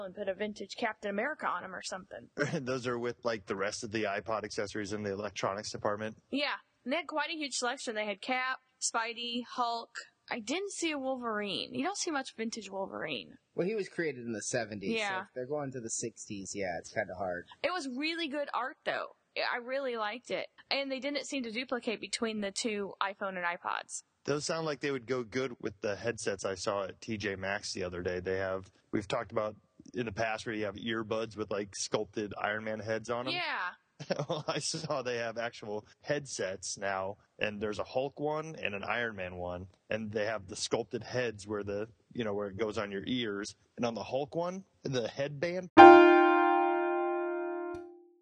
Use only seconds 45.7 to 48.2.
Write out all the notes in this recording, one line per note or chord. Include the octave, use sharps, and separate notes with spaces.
D#4 F4 G5